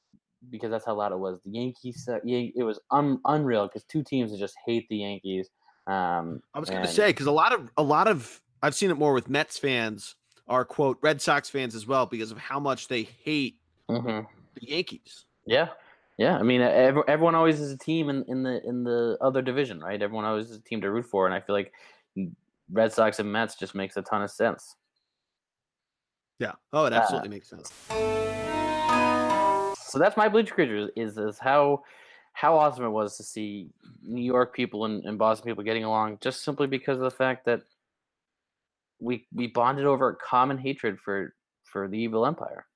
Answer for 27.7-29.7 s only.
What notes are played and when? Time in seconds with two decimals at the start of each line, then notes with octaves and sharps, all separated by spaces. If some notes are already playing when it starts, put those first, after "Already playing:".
27.90 G1 A3 A4
28.45 G1 D#4 F4
28.89 B3 G#5
29.30 G3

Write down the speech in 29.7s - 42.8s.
So that's my bleach creature is is how how awesome it was to see New York people and, and Boston people getting along, just simply because of the fact that we we bonded over a common hatred for for the evil empire.